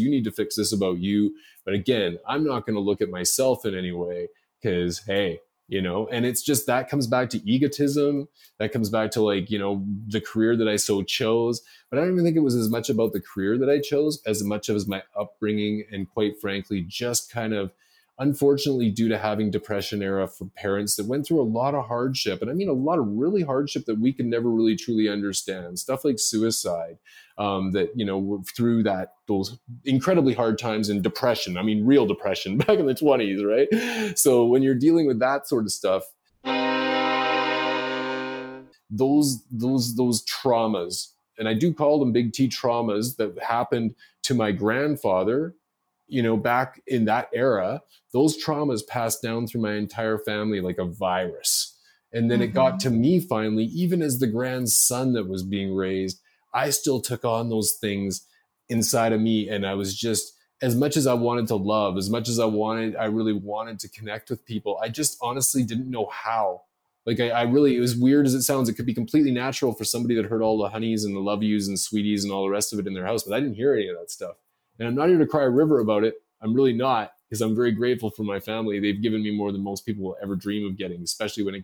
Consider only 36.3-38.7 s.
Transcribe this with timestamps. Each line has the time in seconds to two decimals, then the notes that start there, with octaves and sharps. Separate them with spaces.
36.46 C3 C4 D#4 B4